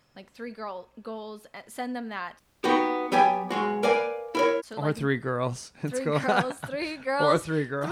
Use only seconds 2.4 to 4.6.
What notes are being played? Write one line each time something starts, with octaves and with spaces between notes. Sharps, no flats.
B3 D#4 F#4 G4
F#3 B3 G4 G5 G#5
B1 G#3 F#4
A#4 B4 D5 F5 G#5
E4 A#4 C#5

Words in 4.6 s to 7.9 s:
So or like three girls. It's three cool. girls, three girls, Or three girls.